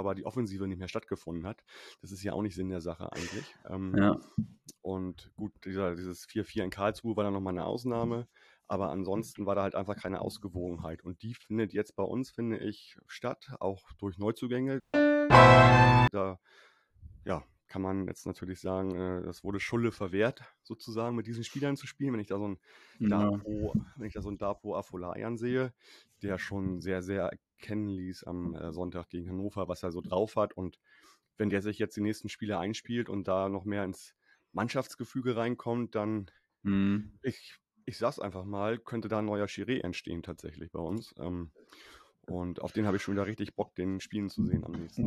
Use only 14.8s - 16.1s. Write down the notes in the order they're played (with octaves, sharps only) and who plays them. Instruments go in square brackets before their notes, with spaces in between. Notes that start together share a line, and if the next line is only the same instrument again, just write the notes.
[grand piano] D4
[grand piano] A1 B2 B5 [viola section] C5 E5
[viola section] A5